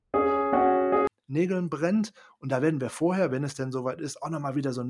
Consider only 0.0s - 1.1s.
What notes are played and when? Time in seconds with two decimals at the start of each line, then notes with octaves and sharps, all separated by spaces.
0.14 C#4 G#4
0.53 C#4 F#4
0.92 G#4